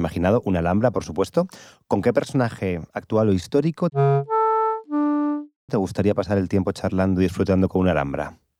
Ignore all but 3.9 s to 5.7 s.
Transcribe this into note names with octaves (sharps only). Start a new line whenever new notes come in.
C#3
A4
D4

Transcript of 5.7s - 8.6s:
te gustaría pasar el tiempo charlando y disfrutando con una alhambra?